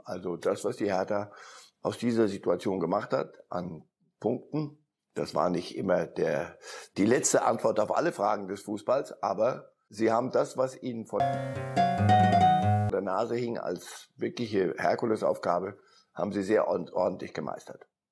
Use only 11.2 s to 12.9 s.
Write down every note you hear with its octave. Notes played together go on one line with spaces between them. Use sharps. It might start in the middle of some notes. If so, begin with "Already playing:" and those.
Already playing: C3 C#5 F5
A#3
C3
F#3 C#5 F5
G#2
D#5 F#5
F#3 D#5
F5
D#3 D#5 F#5
G#2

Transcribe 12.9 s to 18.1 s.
der Nase hing, als wirkliche Herkulesaufgabe, haben sie sehr ordentlich gemeistert.